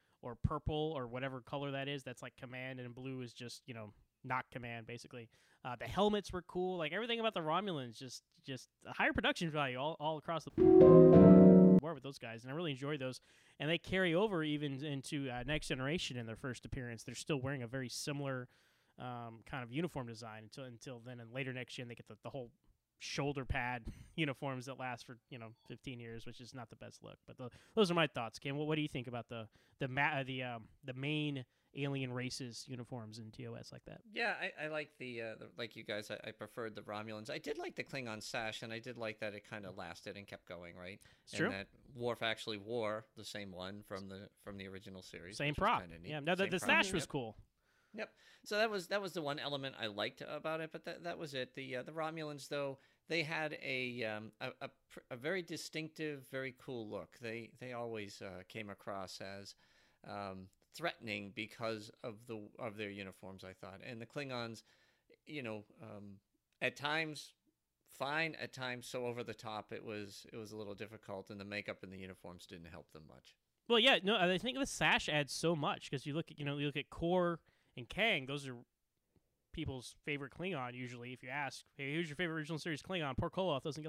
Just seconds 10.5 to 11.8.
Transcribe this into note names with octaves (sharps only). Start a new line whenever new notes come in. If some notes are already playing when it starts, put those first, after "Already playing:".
E4 F#4
E3 G3 C4 C5 D#5
F#3 D4 A#4 E5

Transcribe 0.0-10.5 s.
or purple or whatever color that is. That's like command, and blue is just you know not command basically. Uh, the helmets were cool. Like everything about the Romulans, just just a higher production value all, all across the